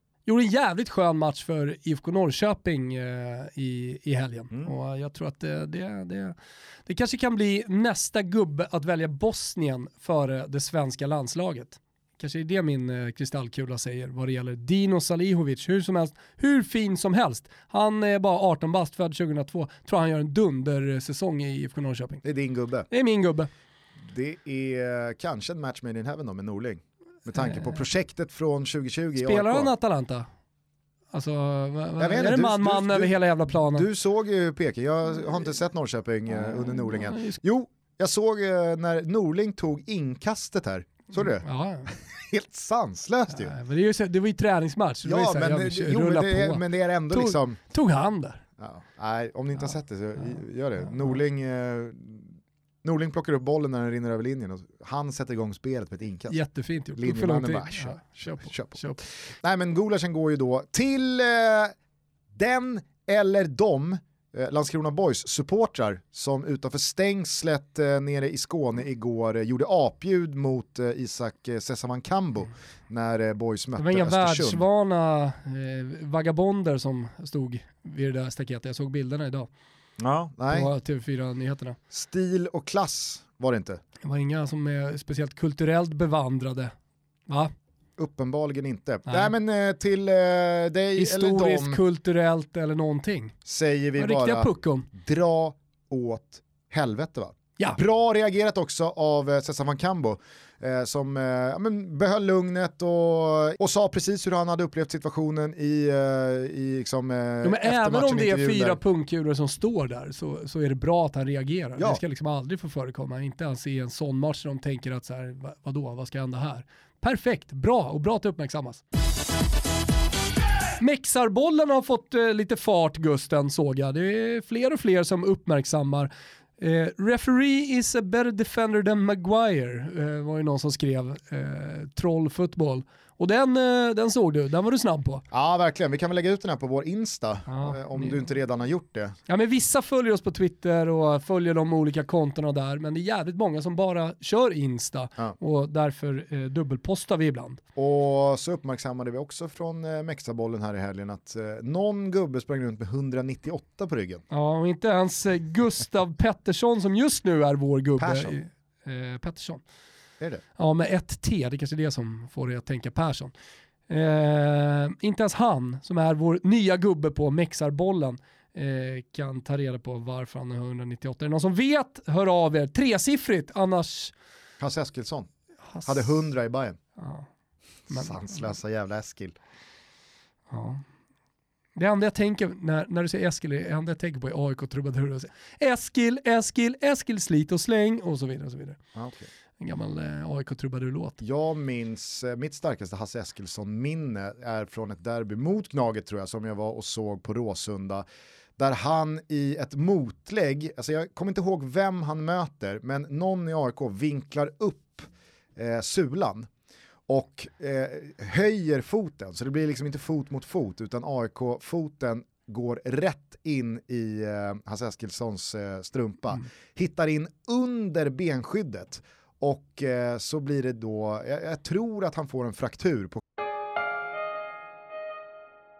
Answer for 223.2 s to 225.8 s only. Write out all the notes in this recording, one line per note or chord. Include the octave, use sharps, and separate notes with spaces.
G#4 D5
D5 F5
D#5
D#5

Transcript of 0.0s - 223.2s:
gjorde en jävligt skön match för IFK Norrköping eh, i, i helgen. Mm. Och jag tror att det, det, det, det kanske kan bli nästa gubbe att välja Bosnien före det svenska landslaget. Kanske är det min eh, kristallkula säger vad det gäller Dino Salihovic. Hur som helst, hur fin som helst. Han är bara 18 bast, född 2002. Tror han gör en dundersäsong i IFK Norrköping. Det är din gubbe. Det är min gubbe. Det är kanske en match made in heaven då med Norling. Med tanke på projektet från 2020 Spelar han Atalanta? Alltså, jag är det man-man över hela jävla planen? Du såg ju Peking, jag har inte sett Norrköping mm. under Norlingen. Jo, jag såg eh, när Norling tog inkastet här. Såg du det? Ja. Helt sanslöst ju. Ja, men det, är ju, det var ju träningsmatch. Ja, så men, här, jo, men, det är, men det är ändå tog, liksom... Tog han där? Ja. Nej, om ni inte har sett det så gör det. Norling, eh, Norling plockar upp bollen när den rinner över linjen och han sätter igång spelet med ett inkast. Jättefint gjort. Linjemannen bara, kör, ja, kör, på, kör, på. kör på. Nej men gulaschen går ju då till eh, den eller de eh, Landskrona Boys supportrar som utanför stängslet eh, nere i Skåne igår eh, gjorde apljud mot eh, Isak eh, Sessaman Kambo mm. när eh, Boys mötte Östersund. Det var inga världsvana eh, vagabonder som stod vid det där staketet, jag såg bilderna idag. Ja, nej. På TV4-nyheterna. Stil och klass var det inte. Det var inga som är speciellt kulturellt bevandrade. Va? Uppenbarligen inte. Nej, Nej men eh, till eh, dig Historiskt, eller dem. kulturellt eller någonting. Säger vi bara, puckon. dra åt helvete va? Ja. Bra reagerat också av eh, Cesar Kambo eh, som eh, ja, men behöll lugnet och, och sa precis hur han hade upplevt situationen i, eh, i liksom, eh, ja, men Även om det är fyra punkkulor som står där så, så är det bra att han reagerar. Ja. Det ska liksom aldrig få förekomma, inte ens i en sån match där de tänker att så här, vadå, vad ska hända här? Perfekt, bra och bra att det uppmärksammas. Mexarbollen har fått eh, lite fart Gusten såg jag. Det är fler och fler som uppmärksammar Eh, referee is a better defender than Maguire, eh, var ju någon som skrev. Eh, Trollfotboll. Och den, eh, den såg du, den var du snabb på. Ja, verkligen. Vi kan väl lägga ut den här på vår Insta, ja, eh, om det... du inte redan har gjort det. Ja, men vissa följer oss på Twitter och följer de olika kontona där, men det är jävligt många som bara kör Insta ja. och därför eh, dubbelpostar vi ibland. Och så uppmärksammade vi också från eh, Mexabollen här i helgen att eh, någon gubbe sprang runt med 198 på ryggen. Ja, och inte ens eh, Gustav Pettersson som just nu är vår gubbe. Persson. Eh, Pettersson. Är det? Ja, med ett T. Det kanske är det som får dig att tänka Persson. Eh, inte ens han, som är vår nya gubbe på mexarbollen, eh, kan ta reda på varför han är 198. Är det någon som vet, hör av er. Tresiffrigt, annars... Hasse Eskilsson. Hass... Hade 100 i Bayern. Ja. Men... Sanslösa jävla Eskil. Ja. Det enda jag tänker när, när du säger Eskil, det enda jag tänker på är AIK trubadurer. Eskil, Eskil, Eskil, slit och släng och så vidare. Och så vidare. Ah, okay. En gammal eh, AIK-trubadur-låt. Jag minns, eh, mitt starkaste Hasse Eskilsson-minne är från ett derby mot Gnaget tror jag, som jag var och såg på Råsunda. Där han i ett motlägg, alltså jag kommer inte ihåg vem han möter, men någon i AIK vinklar upp eh, sulan och eh, höjer foten, så det blir liksom inte fot mot fot, utan AIK-foten går rätt in i eh, Hasse Eskilssons eh, strumpa, mm. hittar in under benskyddet och eh, så blir det då, jag, jag, tror att han får en fraktur på